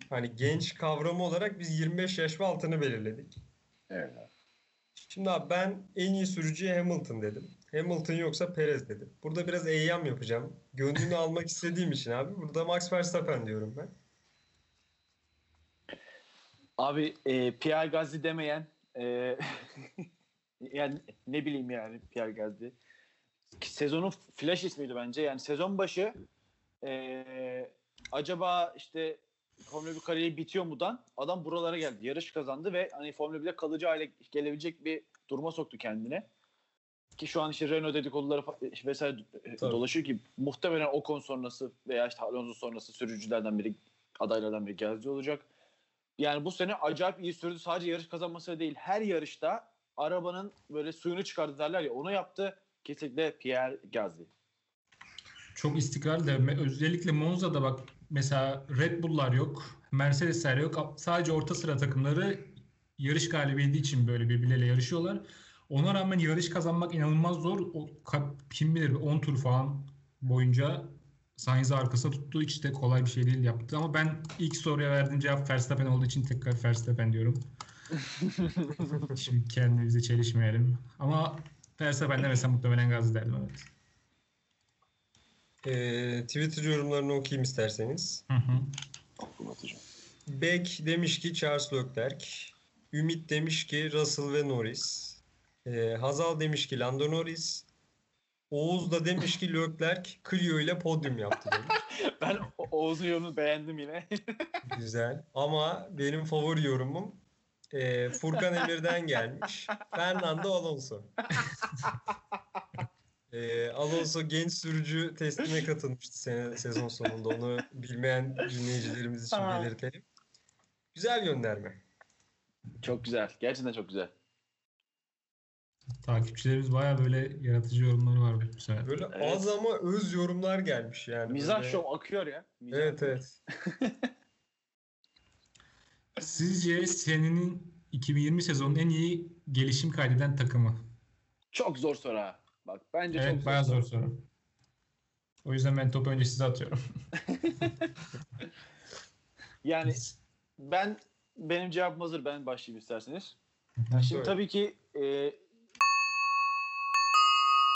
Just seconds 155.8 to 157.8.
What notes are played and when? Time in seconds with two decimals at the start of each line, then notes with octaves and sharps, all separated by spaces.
155.81 C#6
156.94 C#6
157.14 D#6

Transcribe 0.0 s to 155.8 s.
Hani genç kavramı olarak biz 25 yaş ve altını belirledik. Evet. Şimdi abi ben en iyi sürücüye Hamilton dedim. Hamilton yoksa Perez dedim. Burada biraz eyyam yapacağım. Gönlünü almak istediğim için abi. Burada Max Verstappen diyorum ben. Abi e, Pierre Gasly demeyen e, yani ne bileyim yani Pierre Gasly. Sezonun flash ismiydi bence. Yani sezon başı e, acaba işte Formula 1 kariyeri bitiyor mudan adam buralara geldi. Yarış kazandı ve hani Formula 1'de kalıcı hale gelebilecek bir duruma soktu kendine. Ki şu an işte Renault dedikoduları fa- vesaire e, Tabii. dolaşıyor ki muhtemelen Ocon sonrası veya işte Alonso sonrası sürücülerden biri adaylardan biri Gasly olacak. Yani bu sene acayip iyi sürdü. Sadece yarış kazanması değil. Her yarışta arabanın böyle suyunu çıkardı derler ya. Onu yaptı. Kesinlikle Pierre Gasly. Çok istikrarlı da özellikle Monza'da bak mesela Red Bull'lar yok, Mercedes'ler yok. Sadece orta sıra takımları yarış galibiyeti için böyle birbirleriyle yarışıyorlar. Ona rağmen yarış kazanmak inanılmaz zor. O, kim bilir 10 tur falan boyunca Sainz'i arkasında tuttuğu hiç de kolay bir şey değil yaptı. Ama ben ilk soruya verdiğim cevap Verstappen olduğu için tekrar Verstappen diyorum. Şimdi kendimize çelişmeyelim. Ama Verstappen demesem muhtemelen Gazi derdim evet. Ee, Twitter yorumlarını okuyayım isterseniz. Hı hı. Beck demiş ki Charles Leclerc. Ümit demiş ki Russell ve Norris. Ee, Hazal demiş ki Lando Norris. Oğuz da demiş ki Leclerc Clio ile podyum yaptı demiş. Ben Oğuz'un yorumunu beğendim yine. Güzel. Ama benim favori yorumum e, Furkan Emir'den gelmiş. Fernando Alonso. E, Alonso genç sürücü testine katılmıştı sene, sezon sonunda. Onu bilmeyen dinleyicilerimiz için Ha. belirtelim. Güzel gönderme. çok güzel. Gerçekten çok güzel. Takipçilerimiz bayağı böyle yaratıcı yorumları var bu sene. Böyle Evet. az ama öz yorumlar gelmiş yani. Mizah Böyle- şov akıyor ya. Mizah Evet akıyor. evet. Sizce senenin 2020 sezonun en iyi gelişim kaydeden takımı? Çok zor soru ha. Bak bence Evet çok bayağı zor. zor soru. O yüzden ben topu önce size atıyorum. Yani ben benim cevabım hazır. Ben başlayayım isterseniz. Şimdi Söyle. tabii ki e,